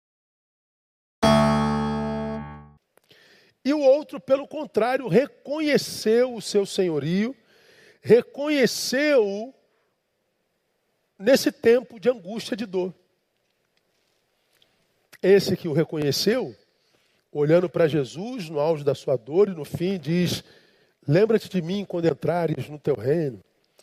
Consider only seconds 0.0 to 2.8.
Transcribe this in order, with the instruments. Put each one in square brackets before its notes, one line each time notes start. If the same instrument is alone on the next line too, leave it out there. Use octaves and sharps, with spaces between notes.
[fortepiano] D2 [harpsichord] A3